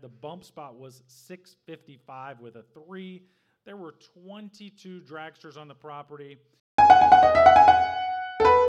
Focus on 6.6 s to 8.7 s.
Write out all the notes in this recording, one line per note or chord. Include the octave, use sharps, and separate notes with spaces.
G#5
F#5
G#5
F#5
D#5
E5
F#5
G#5
F#5
A4
B4